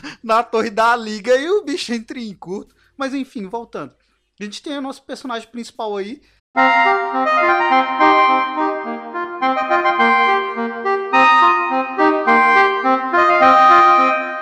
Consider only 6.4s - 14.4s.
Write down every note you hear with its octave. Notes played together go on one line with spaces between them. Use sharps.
C4 F5 A#5
G4
C4
D#5
F5
F4
G5
A#5
C4 G5 C6
D#4 G4 G5 C6
C4
D#4 G4
A#3
F4
C4 G5 C6
D#5 G5
F4 D#5 G5
G5 C6
A#3 G5 C6
G4
A#3
G4
C4 A#5 D#6
F4
C4
D#4 G4
A#3 G5 C6
G4
C4
F4 D#5
F5
C4 D#5 G5
F4
C4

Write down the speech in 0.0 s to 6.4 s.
na torre da liga e o bicho entra em curto. Mas enfim, voltando. A gente tem o nosso personagem principal aí,